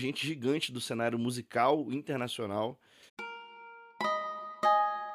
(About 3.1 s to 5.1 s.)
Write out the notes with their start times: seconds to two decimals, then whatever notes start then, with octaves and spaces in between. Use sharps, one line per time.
3.19 A#4
4.01 D#5 B5
4.63 D#5 G#5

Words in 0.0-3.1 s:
gente gigante do cenário musical internacional.